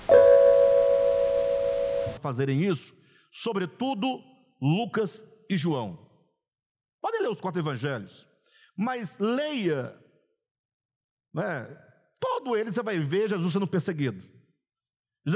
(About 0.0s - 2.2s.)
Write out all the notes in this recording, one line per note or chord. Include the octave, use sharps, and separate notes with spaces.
B4 C#5 E5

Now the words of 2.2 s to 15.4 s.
fazerem isso, sobretudo Lucas e João. Podem ler os quatro evangelhos, mas leia, né, todo ele você vai ver Jesus sendo perseguido. Jesus